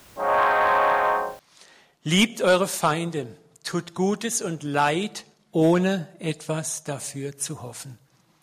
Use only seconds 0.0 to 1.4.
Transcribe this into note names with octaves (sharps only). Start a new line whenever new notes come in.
F3 F#3 G#3 C4 C#4 D#4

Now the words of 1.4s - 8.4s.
Liebt eure Feinde, tut Gutes und Leid, ohne etwas dafür zu hoffen.